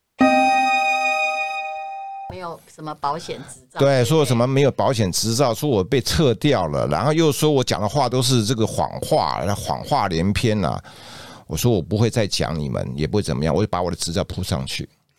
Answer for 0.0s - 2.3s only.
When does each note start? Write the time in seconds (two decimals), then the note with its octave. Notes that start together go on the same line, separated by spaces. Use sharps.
0.21 C4 D#5 G5 D#6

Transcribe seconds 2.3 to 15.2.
没有什么保险执照，对，说什么没有保险执照，说我被撤掉了，然后又说我讲的话都是这个谎话，谎话连篇呐。我说我不会再讲你们，也不会怎么样，我就把我的执照铺上去，